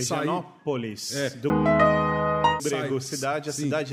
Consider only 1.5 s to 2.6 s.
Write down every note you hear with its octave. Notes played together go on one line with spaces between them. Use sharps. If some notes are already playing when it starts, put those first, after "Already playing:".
Already playing: D#2 D#3 G#3 B3
E5
D#5
A#5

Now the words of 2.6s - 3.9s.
grego, sai- cidade, a sim, cidade